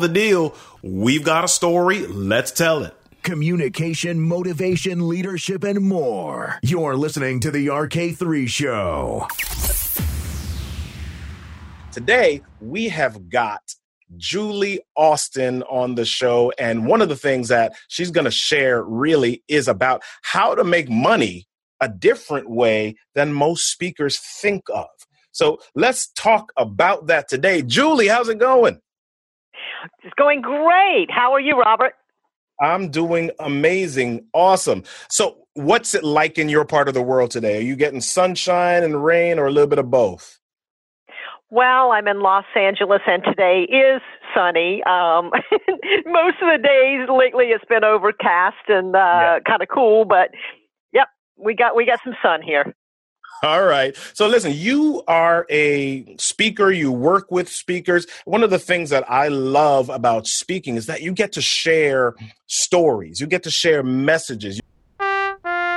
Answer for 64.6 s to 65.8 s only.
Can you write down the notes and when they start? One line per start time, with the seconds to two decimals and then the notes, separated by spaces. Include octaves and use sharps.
65.00 G4
65.45 F4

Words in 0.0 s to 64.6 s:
the deal. We've got a story. Let's tell it. Communication, motivation, leadership, and more. You're listening to the RK3 Show. Today, we have got Julie Austin on the show. And one of the things that she's going to share really is about how to make money a different way than most speakers think of. So let's talk about that today. Julie, how's it going? It's going great. How are you, Robert? I'm doing amazing. Awesome. So, what's it like in your part of the world today? Are you getting sunshine and rain or a little bit of both? Well, I'm in Los Angeles, and today is sunny. Um, most of the days lately, it's been overcast and uh, yeah. kind of cool, but yep, we got we got some sun here. All right. So listen, you are a speaker, you work with speakers. One of the things that I love about speaking is that you get to share stories, you get to share messages,